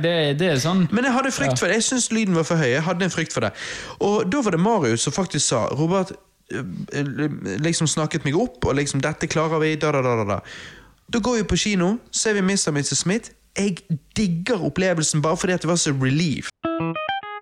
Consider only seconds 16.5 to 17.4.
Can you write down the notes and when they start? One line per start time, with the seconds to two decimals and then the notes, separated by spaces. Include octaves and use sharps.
16.65 E4
16.80 E3
16.96 D#5
17.09 G5
17.23 G#4